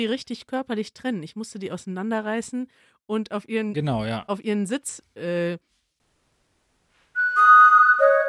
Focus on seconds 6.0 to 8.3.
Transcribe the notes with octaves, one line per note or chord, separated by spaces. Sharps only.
F#6
D#6
C#5 D#5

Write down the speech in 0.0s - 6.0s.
die richtig körperlich trennen. Ich musste die auseinanderreißen und auf ihren, genau, ja. auf ihren Sitz äh,